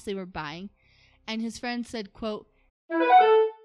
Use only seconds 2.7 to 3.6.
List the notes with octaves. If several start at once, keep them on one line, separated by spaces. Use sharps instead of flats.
E4
B4
F#5
A4